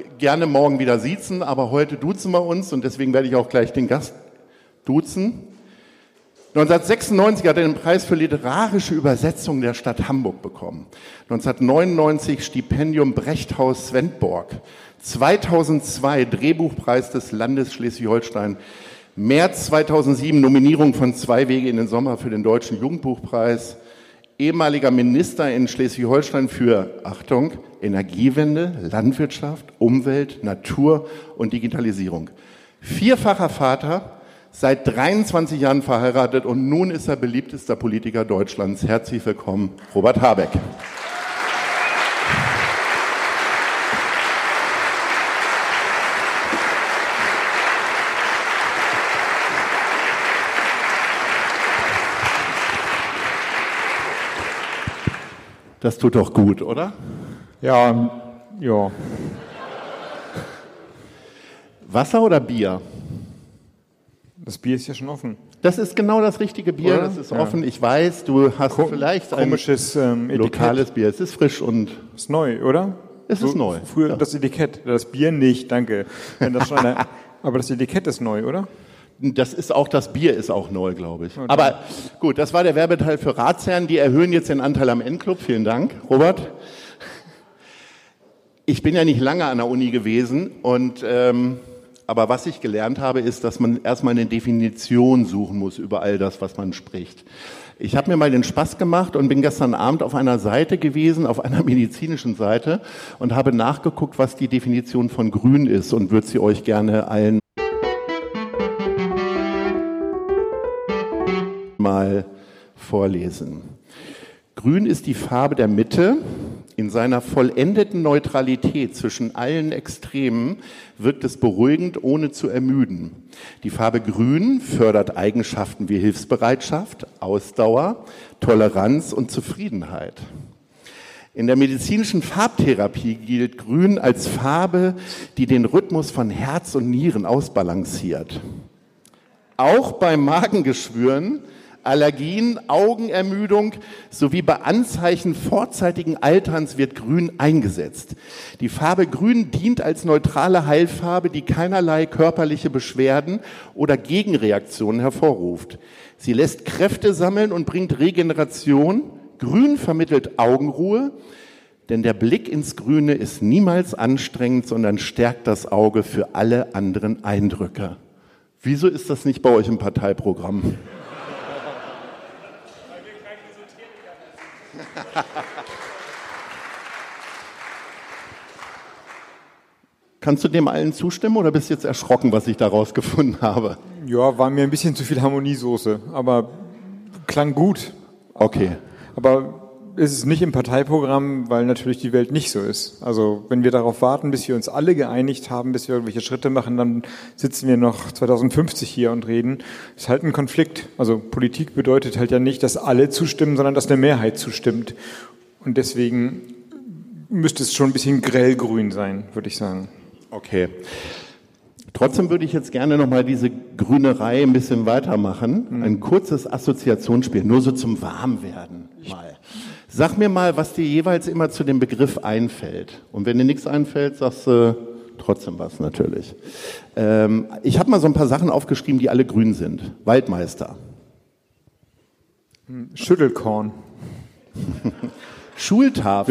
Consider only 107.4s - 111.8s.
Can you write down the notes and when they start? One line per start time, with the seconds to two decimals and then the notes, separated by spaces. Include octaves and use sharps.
107.58 G4 A4
107.72 A4
107.83 F#4 B4
108.09 E4
108.22 B4
108.35 A3
108.54 B4
108.59 G3 A4
108.79 G3
108.85 G4
108.98 F#3
109.11 F#4
109.17 G3
109.36 E4
109.53 G4
109.64 F#4
109.75 E4
110.01 G4
110.13 F#4
110.29 G4
110.37 A4
110.52 C5
110.64 B4
110.89 G3 A4
111.12 E4
111.20 F#4
111.27 F#3 G4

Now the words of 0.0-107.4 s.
gerne morgen wieder siezen, aber heute duzen wir uns und deswegen werde ich auch gleich den Gast duzen. 1996 hat er den Preis für literarische Übersetzung der Stadt Hamburg bekommen. 1999 Stipendium Brechthaus Svendborg. 2002 Drehbuchpreis des Landes Schleswig-Holstein. März 2007 Nominierung von Zwei Wege in den Sommer für den Deutschen Jugendbuchpreis. Ehemaliger Minister in Schleswig-Holstein für, Achtung, Energiewende, Landwirtschaft, Umwelt, Natur und Digitalisierung. Vierfacher Vater, seit 23 Jahren verheiratet und nun ist er beliebtester Politiker Deutschlands. Herzlich willkommen, Robert Habeck. Das tut doch gut, oder? Ja, ja. Wasser oder Bier? Das Bier ist ja schon offen. Das ist genau das richtige Bier, Oder? das ist Ja. offen. Ich weiß, du hast Ko- vielleicht ein komisches ähm, lokales Bier. Es ist frisch und Ist neu, oder? Es ist neu, Früher ja. das Etikett, das Bier nicht, danke. Das eine, aber das Etikett ist neu, oder? das ist auch das Bier ist auch neu, glaube ich. Aber gut, das war der Werbeteil für Ratsherren. Die erhöhen jetzt den Anteil am Endclub. Vielen Dank, Robert. Ich bin ja nicht lange an der Uni gewesen und ähm, aber was ich gelernt habe, ist, dass man erstmal eine Definition suchen muss über all das, was man spricht. Ich habe mir mal den Spaß gemacht und bin gestern Abend auf einer Seite gewesen, auf einer medizinischen Seite und habe nachgeguckt, was die Definition von Grün ist und würde sie euch gerne allen